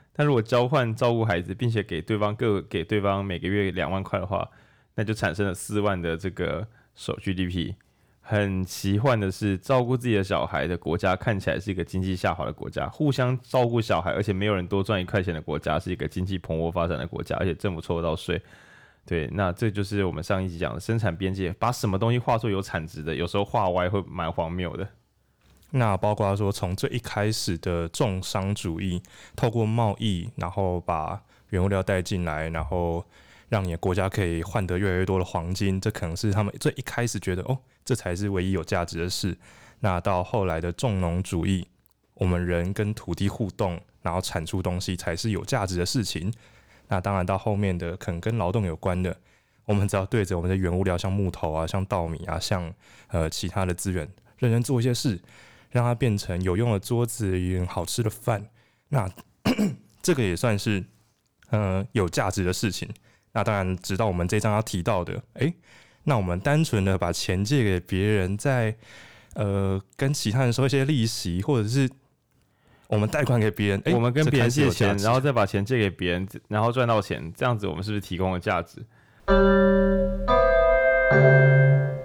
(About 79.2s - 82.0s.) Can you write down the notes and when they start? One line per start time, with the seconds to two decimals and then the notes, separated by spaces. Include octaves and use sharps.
79.28 D#1 G3 C#5 D5 A5
80.28 B3 C5 E5 D6
81.11 D2 C#3 G4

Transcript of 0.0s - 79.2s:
但如果交换照顾孩子，并且给对方各给对方每个月两万块的话，那就产生了四万的这个首 GDP。很奇幻的是，照顾自己的小孩的国家看起来是一个经济下滑的国家；互相照顾小孩，而且没有人多赚一块钱的国家，是一个经济蓬勃发展的国家，而且政府抽得到税。对，那这就是我们上一集讲的生产边界，把什么东西画作有产值的，有时候画歪会蛮荒谬的。那包括说，从最一开始的重商主义，透过贸易，然后把原物料带进来，然后让你的国家可以换得越来越多的黄金，这可能是他们最一开始觉得哦，这才是唯一有价值的事。那到后来的重农主义，我们人跟土地互动，然后产出东西才是有价值的事情。那当然，到后面的可能跟劳动有关的，我们只要对着我们的原物料，像木头啊、像稻米啊、像呃其他的资源，认真做一些事，让它变成有用的桌子、有好吃的饭，那这个也算是呃有价值的事情。那当然，直到我们这章要提到的，诶，那我们单纯的把钱借给别人，在呃跟其他人收一些利息，或者是。我们贷款给别人，欸、我们跟别人借钱，然后再把钱借给别人，然后赚到钱，这样子我们是不是提供了价值？